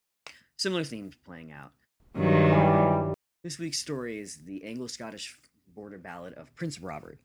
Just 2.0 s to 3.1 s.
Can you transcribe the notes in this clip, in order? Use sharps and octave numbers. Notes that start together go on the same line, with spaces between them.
G2 D#3 F#3
E3 G3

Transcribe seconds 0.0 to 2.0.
similar themes playing out.